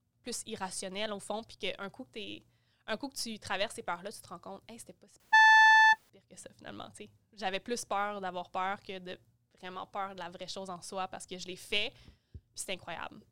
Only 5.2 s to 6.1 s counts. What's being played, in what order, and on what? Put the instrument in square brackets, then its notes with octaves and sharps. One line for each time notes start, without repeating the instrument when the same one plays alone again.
[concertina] A5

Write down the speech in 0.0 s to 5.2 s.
plus irrationnelles, au fond, puis qu'un coup que tu es un coup que tu traverses ces peurs-là, tu te rends compte, hey, c'était pas si